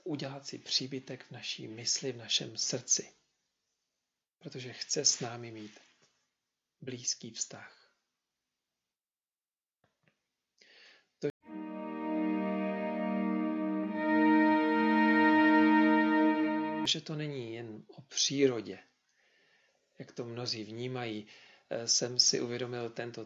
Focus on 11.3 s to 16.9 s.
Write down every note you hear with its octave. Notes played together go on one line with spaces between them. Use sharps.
G3 A#3 D#4
A3 D#4 A#4
D#3 A3 D#4 A#4